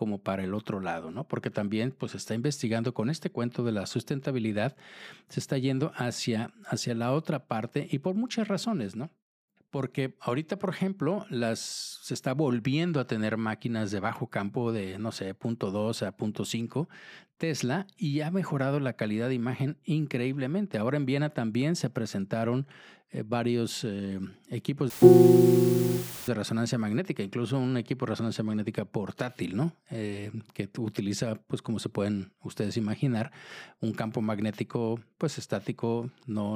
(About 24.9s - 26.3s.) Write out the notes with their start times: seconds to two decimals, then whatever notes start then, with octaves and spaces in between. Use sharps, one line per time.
25.02 B2 F3 F4 F#4